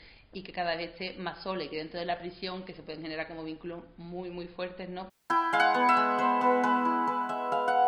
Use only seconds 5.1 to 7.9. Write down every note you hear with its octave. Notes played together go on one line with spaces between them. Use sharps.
E4 G5
G#3 F5
F#5
B3
E5
G#3
B3 C5
B3
G#3 B4
E4
E4 B4
G#3 E5
G#3 F5
F#5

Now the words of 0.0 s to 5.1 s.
y que cada vez esté más sola y que dentro de la prisión, que se pueden generar como vínculos muy, muy fuertes, ¿no?